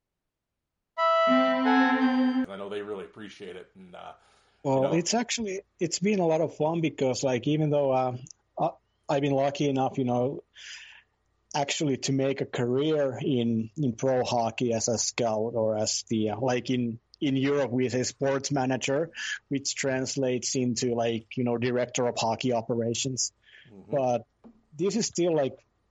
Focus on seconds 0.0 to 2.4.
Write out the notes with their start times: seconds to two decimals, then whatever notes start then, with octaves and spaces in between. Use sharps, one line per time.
0.98 E5 B5
1.28 C4
1.65 A4 F#5 G#5
2.01 G6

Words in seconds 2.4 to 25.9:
and I know they really appreciate it. And uh, Well, know? it's actually it's been a lot of fun because like even though uh, I've been lucky enough, you know, actually to make a career in in pro hockey as a scout or as the uh, like in in Europe we say sports manager, which translates into like you know director of hockey operations. But this is still like